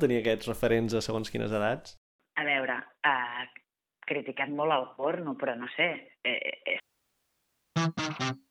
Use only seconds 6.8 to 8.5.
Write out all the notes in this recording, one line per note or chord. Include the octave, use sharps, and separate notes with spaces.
E3
D#3
C3